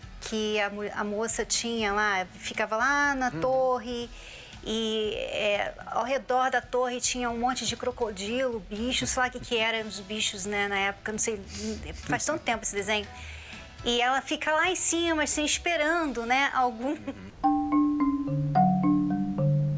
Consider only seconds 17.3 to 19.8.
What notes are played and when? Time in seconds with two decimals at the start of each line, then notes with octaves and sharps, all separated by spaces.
17.44 D4 G5
17.72 D4
18.00 C#4
18.27 D3
18.55 F#3 F#5
18.83 D4
19.10 G3
19.38 D3